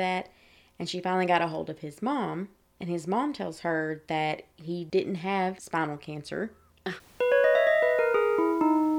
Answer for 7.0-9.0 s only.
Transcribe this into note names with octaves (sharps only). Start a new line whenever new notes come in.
B4
C#5
D#5
E5
D#5
B4
A#4
G#4
E4
D#4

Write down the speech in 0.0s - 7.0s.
that, and she finally got a hold of his mom. And his mom tells her that he didn't have spinal cancer.